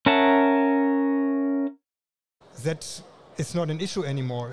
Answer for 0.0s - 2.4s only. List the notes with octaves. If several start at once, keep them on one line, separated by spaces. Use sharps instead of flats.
C#4 A#4 E5 F#5 A5